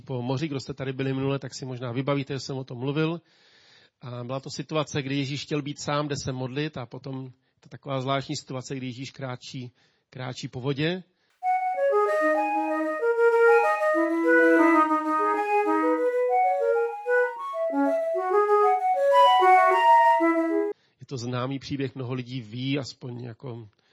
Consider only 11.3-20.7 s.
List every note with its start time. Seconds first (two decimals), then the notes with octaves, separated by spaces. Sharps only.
11.43 F#5
11.59 F#5
11.75 C#5
11.90 G#4
12.06 D#5
12.21 D#4
12.37 G#5
12.53 D#4
12.68 D#5
12.83 D#5
13.00 A#4
13.15 A#4
13.31 A#4
13.47 G#5
13.62 D#5
13.78 D#5
13.93 E4
14.08 E4
14.24 B4
14.40 E4
14.56 D#4
14.72 D#4
14.87 D#4
15.03 D#4
15.18 G#4
15.34 G#5
15.50 G#4
15.66 D#4
15.81 B4
15.96 B4
16.12 B4
16.28 F#5
16.44 C#5
16.59 A#4
16.74 G#5
16.90 G#5
17.05 B4
17.22 A#5
17.37 C#6
17.53 E5
17.68 C#4
17.84 E5
18.00 E5
18.15 F#4
18.32 G#4
18.47 G#4
18.62 F#5
18.78 F#5
18.94 C#5
19.10 B5
19.24 F#5
19.40 F#4
19.56 E5
19.72 A#5
19.87 E5
20.03 E5
20.19 E4
20.35 E4
20.50 G#4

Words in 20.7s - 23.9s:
Je to známý příběh, mnoho lidí ví, aspoň jako